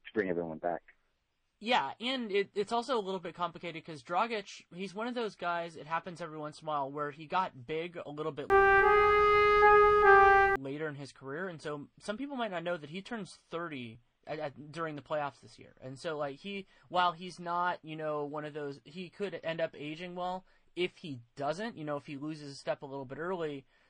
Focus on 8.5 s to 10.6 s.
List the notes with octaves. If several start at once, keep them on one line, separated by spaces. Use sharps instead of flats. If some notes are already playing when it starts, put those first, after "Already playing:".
Already playing: G4
G#4
G#4
G4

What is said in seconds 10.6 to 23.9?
later in his career. And so some people might not know that he turns 30 at, at, during the playoffs this year. And so, like, he, while he's not, you know, one of those, he could end up aging well. If he doesn't, you know, if he loses a step a little bit early,